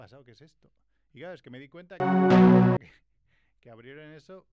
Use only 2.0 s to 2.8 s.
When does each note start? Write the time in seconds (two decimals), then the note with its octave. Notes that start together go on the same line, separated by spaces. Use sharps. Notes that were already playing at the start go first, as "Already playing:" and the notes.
Already playing: C#3 F#3 F#4 F#5
2.30 B2 F#3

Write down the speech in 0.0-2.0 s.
pasado? ¿Qué es esto? Y claro, es que me di cuenta